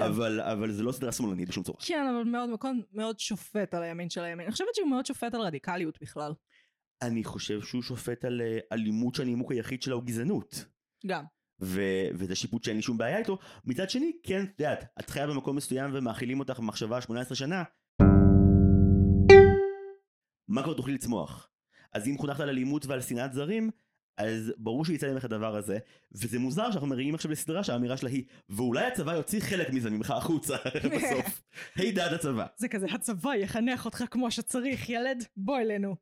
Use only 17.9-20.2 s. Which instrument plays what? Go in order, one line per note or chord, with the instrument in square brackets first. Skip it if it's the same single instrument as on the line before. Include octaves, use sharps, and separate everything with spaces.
[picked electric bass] F1 G2
[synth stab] G4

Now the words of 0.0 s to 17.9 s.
אבל, אבל זה לא סדרה שמאלנית בשום צורה. כן, אבל מאוד מקום מאוד שופט על הימין של הימין. אני חושבת שהוא מאוד שופט על רדיקליות בכלל. אני חושב שהוא שופט על אה, אלימות שהנימוק היחיד שלה הוא גזענות. גם. ו- וזה שיפוט שאין לי שום בעיה איתו. מצד שני, כן, את יודעת, את חיה במקום מסוים ומאכילים אותך במחשבה 18 שנה,